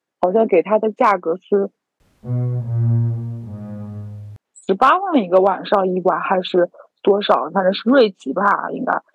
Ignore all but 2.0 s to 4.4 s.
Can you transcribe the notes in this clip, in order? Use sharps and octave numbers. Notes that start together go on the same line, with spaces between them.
B2
A#2
G#2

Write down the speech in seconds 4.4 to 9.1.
十八万一个晚上一晚还是多少，反正是瑞吉吧应该。